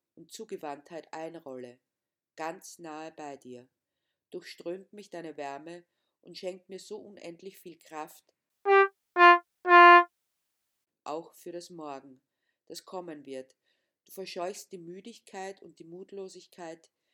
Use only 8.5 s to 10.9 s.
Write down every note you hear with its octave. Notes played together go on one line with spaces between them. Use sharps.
G4
F4
F4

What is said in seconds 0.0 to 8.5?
und Zugewandtheit einrolle, ganz nahe bei dir, durchströmt mich deine Wärme und schenkt mir so unendlich viel Kraft,